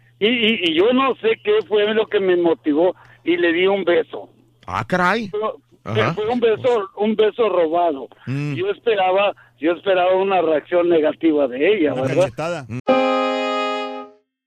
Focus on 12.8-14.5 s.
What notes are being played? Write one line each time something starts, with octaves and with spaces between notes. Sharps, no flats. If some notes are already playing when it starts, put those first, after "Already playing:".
C4 G#4 D#5